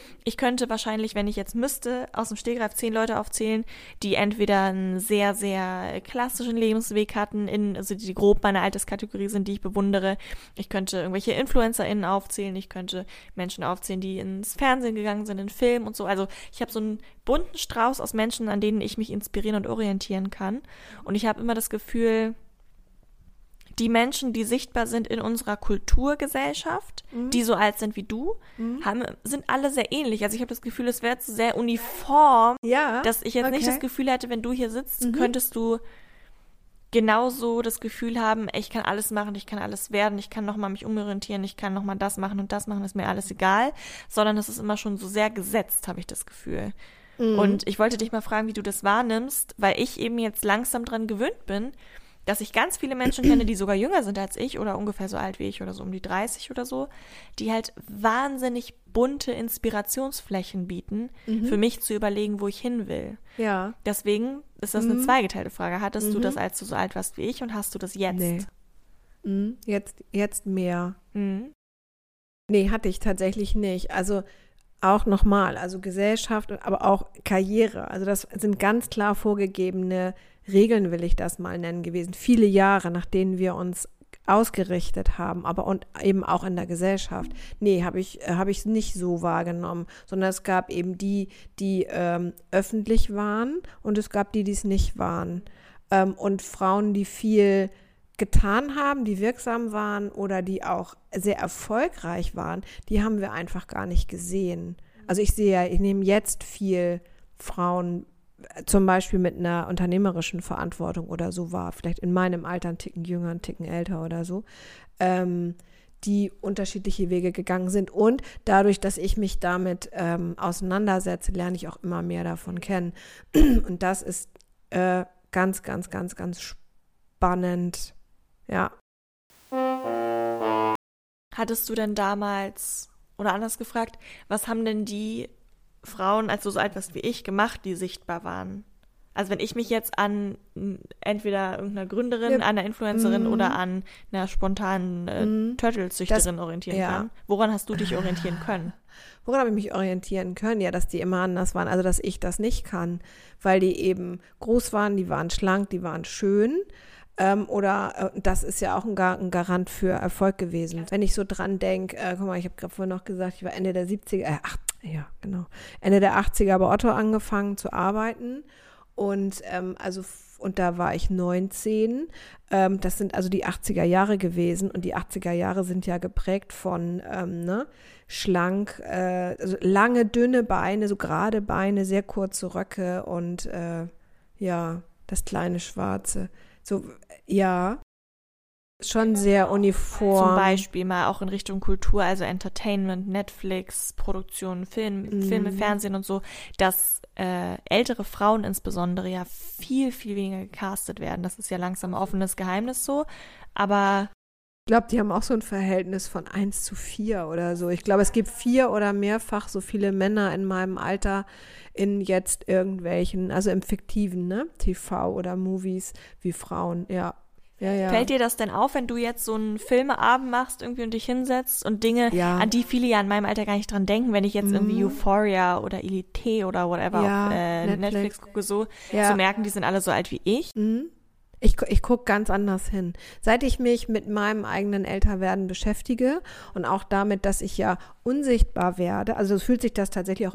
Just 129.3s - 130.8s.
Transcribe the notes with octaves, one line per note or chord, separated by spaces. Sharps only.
C4
A#2
A2